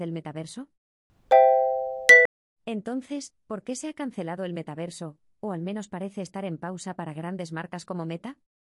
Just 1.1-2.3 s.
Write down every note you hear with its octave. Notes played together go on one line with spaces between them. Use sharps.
C5 E5 G5
B4 E5 B6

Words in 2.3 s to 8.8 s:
Entonces, ¿por qué se ha cancelado el metaverso, o al menos parece estar en pausa para grandes marcas como Meta?